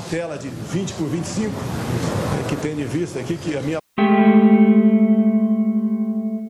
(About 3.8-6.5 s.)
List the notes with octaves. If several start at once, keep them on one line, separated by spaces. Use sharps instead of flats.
G#3 A3 G4 G5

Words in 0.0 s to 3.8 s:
tela de 20 por 25, né, que tem de vista aqui, que a minha